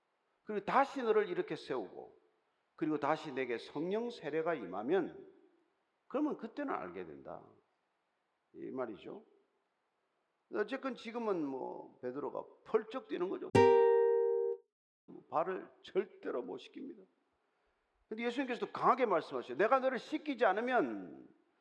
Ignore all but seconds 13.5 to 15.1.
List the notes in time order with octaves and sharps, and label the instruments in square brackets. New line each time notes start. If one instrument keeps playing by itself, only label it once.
[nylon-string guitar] G4 A#4